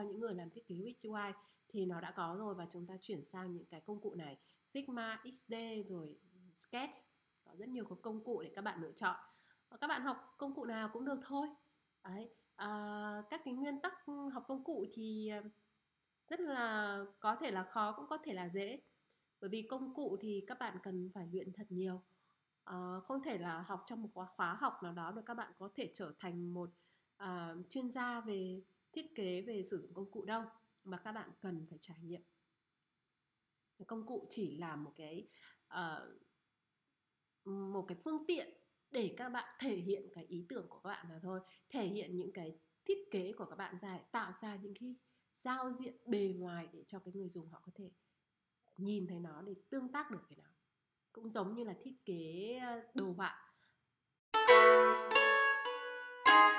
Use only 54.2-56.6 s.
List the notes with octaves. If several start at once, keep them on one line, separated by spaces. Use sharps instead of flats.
A4
A3 F#4 B4 C#6
A4 C#5
B4
D#4 F4 G#4 C6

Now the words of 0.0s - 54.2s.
những người làm thiết kế UX UI thì nó đã có rồi và chúng ta chuyển sang những cái công cụ này. Figma, XD rồi Sketch có rất nhiều các công cụ để các bạn lựa chọn. Và các bạn học công cụ nào cũng được thôi. Đấy à, các cái nguyên tắc học công cụ thì à, rất là có thể là khó cũng có thể là dễ bởi vì công cụ thì các bạn cần phải luyện thật nhiều. À, không thể là học trong một khóa, khóa học nào đó được các bạn có thể trở thành một uh, chuyên gia về thiết kế về sử dụng công cụ đâu mà các bạn cần phải trải nghiệm. Công cụ chỉ là một cái uh, một cái phương tiện để các bạn thể hiện cái ý tưởng của các bạn là thôi. Thể hiện những cái thiết kế của các bạn ra để tạo ra những cái giao diện bề ngoài để cho cái người dùng họ có thể nhìn thấy nó để tương tác được với nó. Cũng giống như là thiết kế ờ, đồ họa.